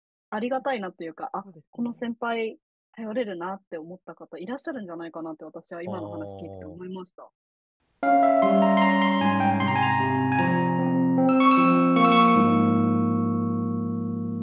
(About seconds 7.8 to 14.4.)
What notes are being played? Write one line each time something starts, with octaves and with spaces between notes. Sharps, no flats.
C#4 F5
E5
G3 C6
A#5
C6
C#4 A#5
C6
G#2 G#5
G5
C3 C6
A#5
G#5
A#5
C3
G#5
F3 A#5
C4
C4
E6
C#6
E6
F3
A#3 C#6
E6
C#6
G#2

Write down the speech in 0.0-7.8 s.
ありがたいなというか、あ、この先輩頼れるなって思った方いらっしゃるんじゃないかなって私は今の話聞いてて思いました。